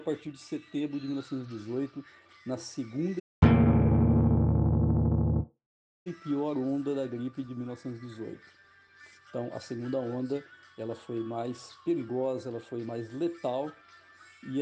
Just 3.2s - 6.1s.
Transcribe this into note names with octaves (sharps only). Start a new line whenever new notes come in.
D#2 A2 C#3 A#3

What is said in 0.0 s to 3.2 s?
partir de setembro de 1918, na segunda